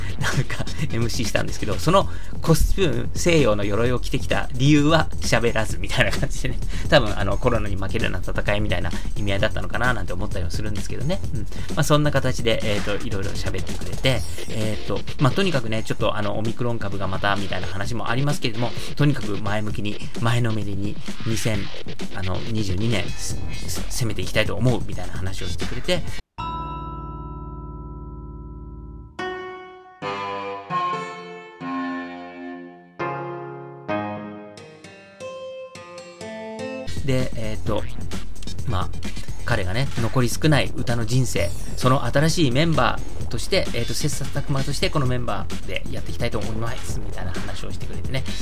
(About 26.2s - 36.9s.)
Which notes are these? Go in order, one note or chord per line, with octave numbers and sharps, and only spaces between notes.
A1 D2 A#5 B5 E6
F#4
G2
F3
A4
F2
C#3 F3 F4 A#4 C5
G#2 D#4 C5 D#5 G#5
D#3
G3
C5
F3
G4
A3
C4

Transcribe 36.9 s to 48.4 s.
で、えっ、と、まあ、彼がね、残り少ない歌の人生、その新しいメンバーとして、えっ、ー、と、切磋琢磨としてこのメンバーでやっていきたいと思います、みたいな話をしてくれてね、